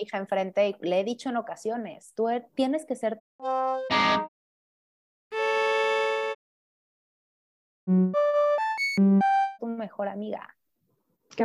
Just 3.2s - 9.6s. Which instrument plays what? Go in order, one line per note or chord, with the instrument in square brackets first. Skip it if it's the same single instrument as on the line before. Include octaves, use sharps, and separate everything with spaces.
[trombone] C4 [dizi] C5
[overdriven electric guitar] F2 G#3 [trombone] D#4 [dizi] D6
[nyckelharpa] A4 C#5
[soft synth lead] F#3
D5
D5
A5
C#7
G3
G5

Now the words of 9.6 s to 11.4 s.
tu mejor amiga. Qué